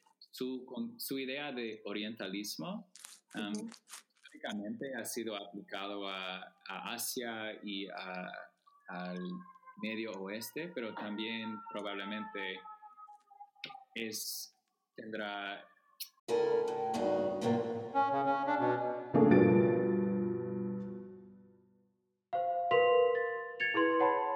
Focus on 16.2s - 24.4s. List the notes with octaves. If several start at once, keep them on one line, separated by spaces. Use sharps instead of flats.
D2 C#3 E4 A4 A#4 G#5
A2
E2 G2 C#3 D#4 F#4
A2 C3 F3 A#3 C4 F4
C#4
C#3
C#4
D4
B2
C#3 A3 A#3 D4 G#4 A4
G2 B2 F3 A6 D7
C5 F5
A#4 B4 F5 C6 B6 F7
A6
G#6 A6 C#7 F7
E4 G#4 B4 C6
C#5 F#5 A5 B5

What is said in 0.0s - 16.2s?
su, su idea de orientalismo um, ha sido aplicado a, Asia y al Medio Oeste, pero también probablemente es, tendrá